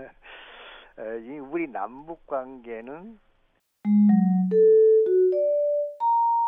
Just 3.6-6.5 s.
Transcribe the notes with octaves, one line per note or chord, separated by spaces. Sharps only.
G#3
F#3
A4
F#4
D5
A#5